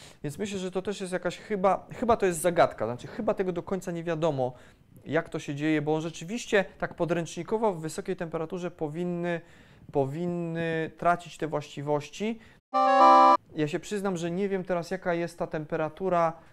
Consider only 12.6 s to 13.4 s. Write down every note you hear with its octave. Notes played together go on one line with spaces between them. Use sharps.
C4 D5
C#5
E4 D5